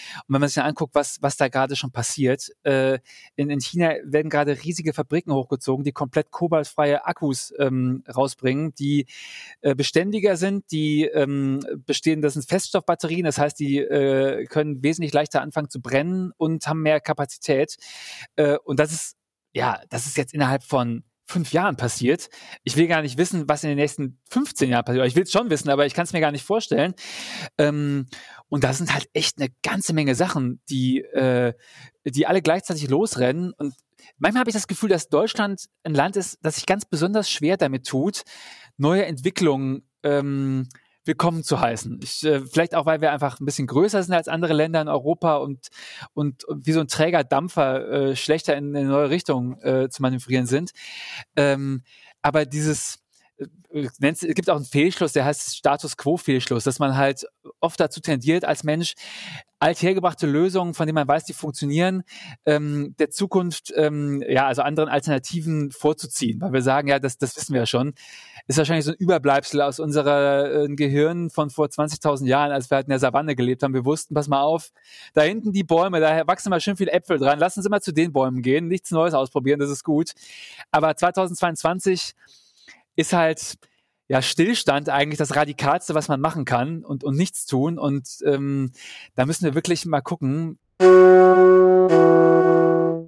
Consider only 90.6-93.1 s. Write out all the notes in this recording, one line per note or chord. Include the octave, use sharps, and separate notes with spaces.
F#3 F#4
F#3
E3 F#4
E3